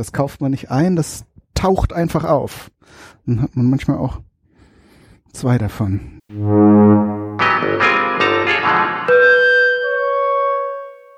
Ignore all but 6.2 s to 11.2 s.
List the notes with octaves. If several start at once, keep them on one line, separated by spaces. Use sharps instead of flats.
G#2
E3 F#3 B3 G4 D#5
G1
G3 G#3 C4 F4 A#4 G#5
G1 D3 D#4 A5 A#5
F4 G#4 A4 C#5
B2 D3 E3 F3 G#3
B4 G6
C#5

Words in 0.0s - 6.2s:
Das kauft man nicht ein, das taucht einfach auf. Dann hat man manchmal auch Zwei davon.